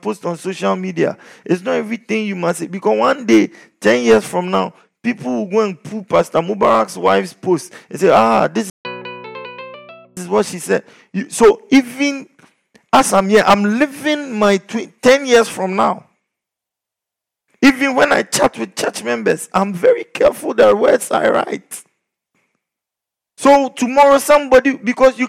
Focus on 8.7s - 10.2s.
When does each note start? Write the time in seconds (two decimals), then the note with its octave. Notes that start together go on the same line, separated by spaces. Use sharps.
8.85 B2 F#3 B4
9.05 B4
9.24 A4
9.35 C5
9.45 B4
9.58 C5
9.74 D5
9.89 E5